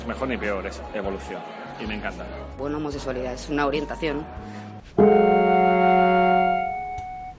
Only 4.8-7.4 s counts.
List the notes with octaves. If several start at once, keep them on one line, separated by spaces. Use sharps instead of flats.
F#3 G#3 A4 F5 F#5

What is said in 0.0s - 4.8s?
es mejor ni peor, es evolución. Y me encanta. Bueno, homosexualidad es una orientación